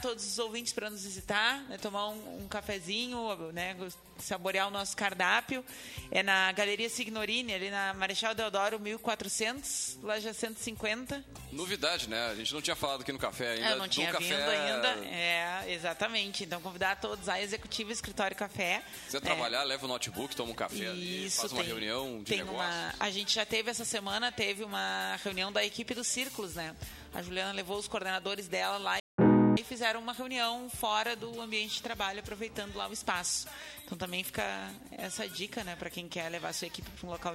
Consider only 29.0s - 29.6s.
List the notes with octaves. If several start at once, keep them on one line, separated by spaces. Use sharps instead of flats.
B2 G#3 B3 D#4